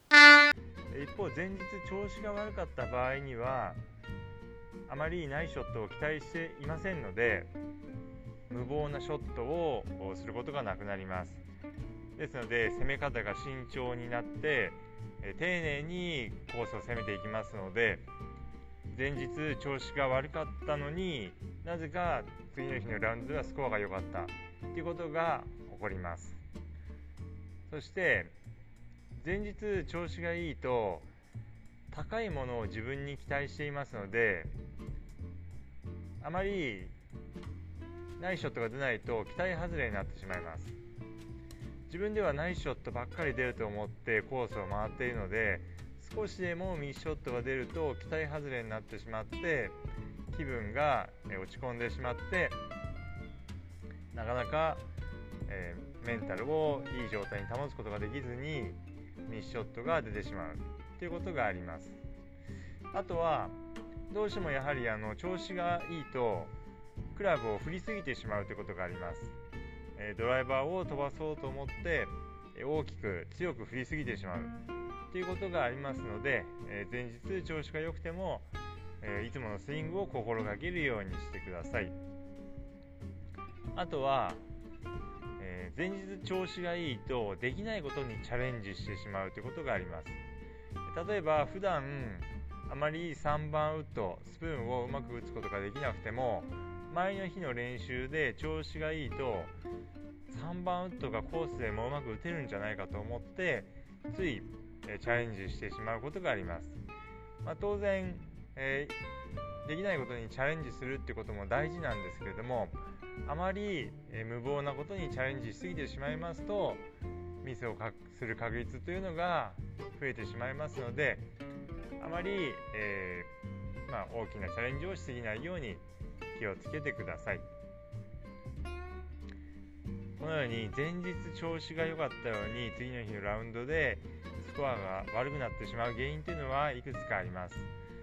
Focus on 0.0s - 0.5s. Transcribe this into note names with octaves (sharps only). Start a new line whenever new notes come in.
D4